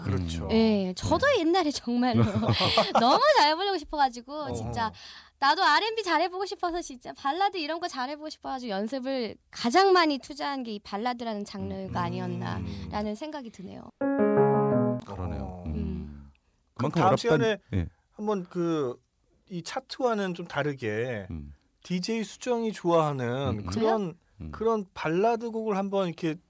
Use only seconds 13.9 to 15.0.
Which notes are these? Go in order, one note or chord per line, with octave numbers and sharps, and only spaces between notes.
C#4
G#3
C#3
G#3
B2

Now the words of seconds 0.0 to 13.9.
그렇죠. 예, 저도 옛날에 정말로 너무 잘해보려고 싶어가지고 어. 진짜 나도 R&B 잘해보고 싶어서 진짜 발라드 이런 거 잘해보고 싶어가지고 연습을 가장 많이 투자한 게 이 발라드라는 장르가 아니었나라는 생각이 드네요.